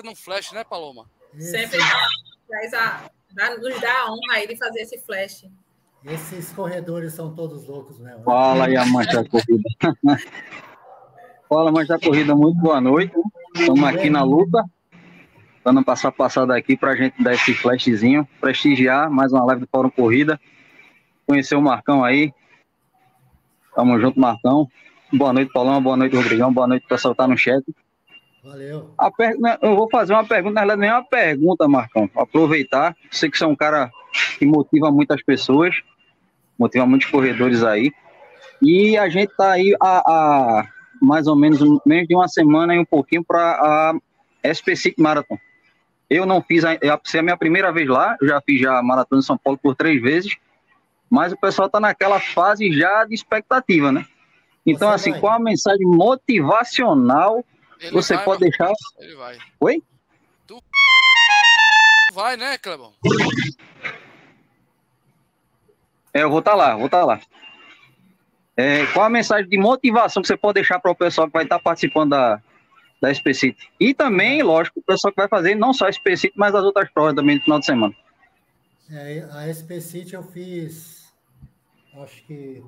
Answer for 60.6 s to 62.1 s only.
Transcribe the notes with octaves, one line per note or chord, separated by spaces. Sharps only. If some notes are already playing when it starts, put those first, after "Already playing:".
C#6
C6
C6
A#5
G#5
A#5
A5
A5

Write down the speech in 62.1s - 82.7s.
vai, né, Clebão? É, eu vou estar tá lá, vou estar tá lá. É, qual a mensagem de motivação que você pode deixar para o pessoal que vai estar participando da, da SPCIT? E também, lógico, o pessoal que vai fazer não só a SPCIT, mas as outras provas também no final de semana. É, a SPCIT eu fiz, acho que